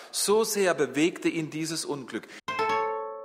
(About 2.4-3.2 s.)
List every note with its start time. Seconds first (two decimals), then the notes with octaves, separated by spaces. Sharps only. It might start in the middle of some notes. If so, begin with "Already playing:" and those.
2.48 C5
2.59 A4
2.69 C#5